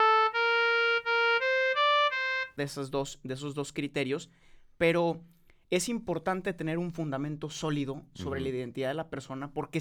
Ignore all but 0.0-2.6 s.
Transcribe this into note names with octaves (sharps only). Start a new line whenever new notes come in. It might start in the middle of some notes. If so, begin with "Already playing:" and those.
Already playing: A4
A#4
A#4
C5
D5
C5